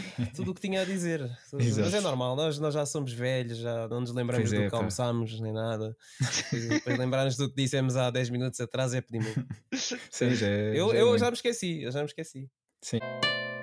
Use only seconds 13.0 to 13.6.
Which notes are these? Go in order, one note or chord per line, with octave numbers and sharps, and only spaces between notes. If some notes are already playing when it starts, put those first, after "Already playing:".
Already playing: B2 A3 C5
D5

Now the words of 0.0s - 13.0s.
tudo o que tinha a dizer. Exato. Mas é normal, nós, nós já somos velhos, já não nos lembramos Pois é, do que pá. almoçámos nem nada. Depois, depois lembrar-nos do que dissemos há 10 minutos atrás é pedimento. Sim, já é- Eu, já é eu já me esqueci, eu já me esqueci. Sim.